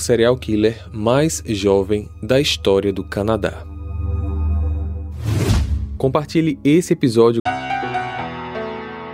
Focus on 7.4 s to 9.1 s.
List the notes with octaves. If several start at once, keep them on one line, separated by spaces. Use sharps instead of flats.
C2 F#5
G5
B2
F#5
E2
A3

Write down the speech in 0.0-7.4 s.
serial killer mais jovem da história do Canadá. Compartilhe esse episódio